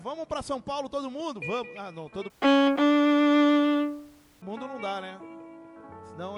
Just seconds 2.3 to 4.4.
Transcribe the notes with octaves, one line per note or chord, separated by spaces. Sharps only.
C#4
D4